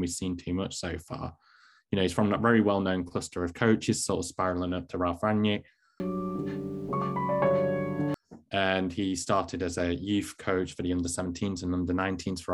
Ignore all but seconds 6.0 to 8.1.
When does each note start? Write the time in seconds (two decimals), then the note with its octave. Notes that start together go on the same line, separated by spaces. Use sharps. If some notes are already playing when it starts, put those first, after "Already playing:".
Already playing: G2 F#3 D6
6.35 F#2 D3 G3
6.88 C#2 C#3 F#3 C#6
7.01 D6
7.16 B5
7.29 D5
7.42 G2 D3 F#3 C#5
7.98 D3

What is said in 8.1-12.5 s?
And he started as a youth coach for the under 17s and under 19s for